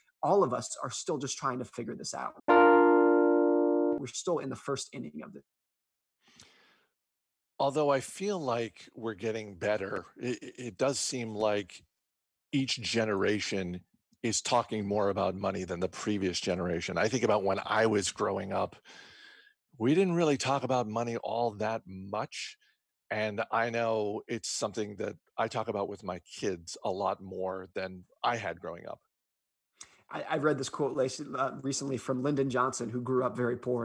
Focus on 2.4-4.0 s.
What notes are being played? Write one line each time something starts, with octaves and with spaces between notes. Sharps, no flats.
D4 F4 A#4 D5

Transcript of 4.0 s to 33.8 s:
We're still in the first inning of this although I feel like we're getting better, it, it, does seem like each generation is talking more about money than the previous generation. I think about when I was growing up, we didn't really talk about money all that much. And I know it's something that I talk about with my kids a lot more than I had growing up. I, I read this quote uh, recently from Lyndon Johnson, who grew up very poor,